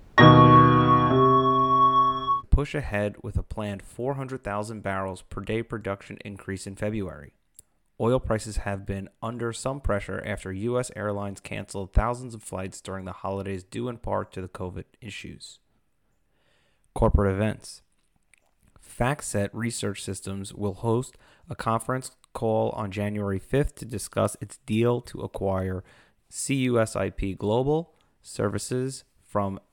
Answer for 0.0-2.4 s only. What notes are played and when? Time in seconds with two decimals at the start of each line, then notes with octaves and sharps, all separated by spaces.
0.18 D#2 B2 C#6 A#6
1.10 C3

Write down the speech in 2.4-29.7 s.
push ahead with a planned 400,000 barrels per day production increase in February oil prices have been under some pressure after U.S. airlines canceled thousands of flights during the holidays due in part to the COVID issues. Corporate events. FactSet Research Systems will host a conference call on January 5th to discuss its deal to acquire CUSIP Global Services from